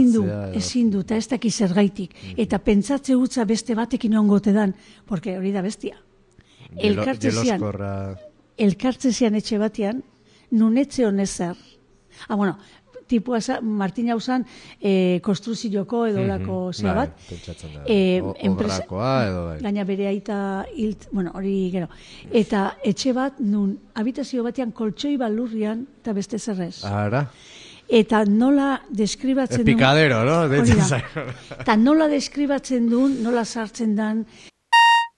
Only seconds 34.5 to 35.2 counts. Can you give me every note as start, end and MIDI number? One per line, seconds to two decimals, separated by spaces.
34.72 35.00 82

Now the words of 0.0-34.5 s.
ezin du, edo. ezin du, eta ez daki zergaitik. Eta pentsatze gutza beste batekin ongote dan, porque hori da bestia. Jelo- Elkartze zian, jeloskorra. elkartze zian etxe batean, nunetze honezer. Ah, bueno, tipua za, Martin Hausan e, konstruzioko edo lako zea Bai, bat. da. Eh, O- enpresa- edo bai. Gaina bere aita hilt, bueno, hori gero. Eta etxe bat nun habitazio batean koltsoi balurrian eta beste zerrez. Ara. Eta nola deskribatzen duen- picadero, no? Da. Eta nola deskribatzen duen, nola sartzen dan,